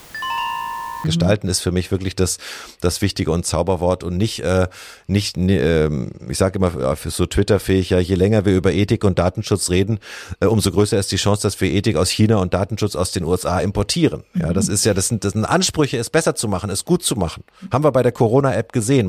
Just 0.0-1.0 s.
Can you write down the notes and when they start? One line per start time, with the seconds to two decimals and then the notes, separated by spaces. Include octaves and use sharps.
0.15 A6
0.22 C6
0.30 A#5
0.38 B5